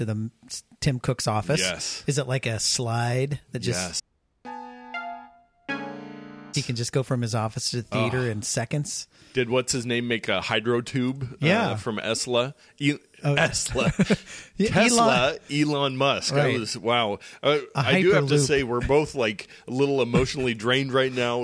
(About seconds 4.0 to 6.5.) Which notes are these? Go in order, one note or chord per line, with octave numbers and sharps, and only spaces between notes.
B3 G#5 A5
F5
D3 G#3 A#3 C#4 G#5